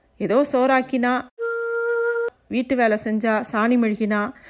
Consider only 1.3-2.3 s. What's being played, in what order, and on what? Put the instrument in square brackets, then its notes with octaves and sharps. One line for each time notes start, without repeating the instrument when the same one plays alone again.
[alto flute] A#4